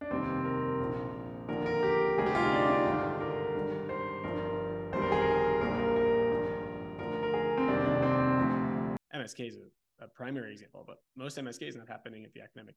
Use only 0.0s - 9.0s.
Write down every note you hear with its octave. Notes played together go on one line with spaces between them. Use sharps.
D4
F1 D#2 D#3 G3 C4
A#4
A#1 A#2 F3
D#2 D3 F3 A#4
A#4
G4
D2 C3 G3 G#4
G4
F4
D#4
D4
D4
G#1 G2 D3
A#4
G#1 G2 D#3 G3
C5
G1 G2 F3 A#4
G1 F2 D#3 G3 C5
A#4
G#4
A#4
A#1 A#2 G3 A#4
A#4
A#4
G#1 G2 F3
D2 D3 F3 A#4
A#4
G#4
C4
F1 D#2 D#3 G3 D4
D4
C4
D2 C3 F3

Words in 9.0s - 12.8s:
MSK is a, a primary example, but most MSK is not happening at the academic